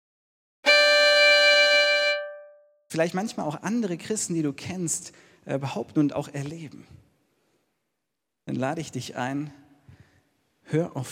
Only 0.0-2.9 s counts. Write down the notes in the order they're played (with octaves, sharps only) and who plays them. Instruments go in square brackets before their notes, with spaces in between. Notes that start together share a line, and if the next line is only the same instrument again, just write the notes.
[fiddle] D5 G5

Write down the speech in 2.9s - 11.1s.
vielleicht manchmal auch andere Christen, die du kennst, äh, behaupten und auch erleben. Dann lade ich dich ein, hör auf